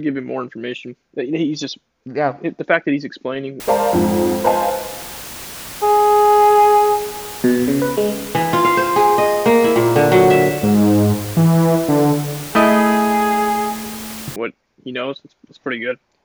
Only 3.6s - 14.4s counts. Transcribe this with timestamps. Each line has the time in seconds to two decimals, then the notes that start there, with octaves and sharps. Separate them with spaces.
3.67 A#4 C5 D5 F5 A5 A#5
3.93 F2 G#2
4.44 B4 C5 D#5 F5 G#5 A5
5.83 G#4
7.44 B2
7.68 C#3
7.82 B4
7.97 G#3
8.35 E3
8.53 F4
8.65 F5
8.77 C5
8.96 G#4
9.18 D#5
9.46 A#3
9.64 E4
9.76 A#2
9.96 D3
10.12 F#3
10.30 E5
10.63 G#2
11.37 E3
11.88 D3
12.55 A3 E4 G#4 D#5